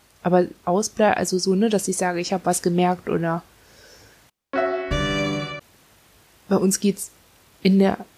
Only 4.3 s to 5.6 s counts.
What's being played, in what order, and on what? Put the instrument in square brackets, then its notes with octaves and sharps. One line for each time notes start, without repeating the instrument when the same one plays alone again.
[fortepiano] C#4 F#4 E5
[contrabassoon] G2 [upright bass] D3 E3 [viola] D5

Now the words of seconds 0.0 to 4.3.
Aber ausbleibt, also so, ne, dass ich sage, ich habe was gemerkt oder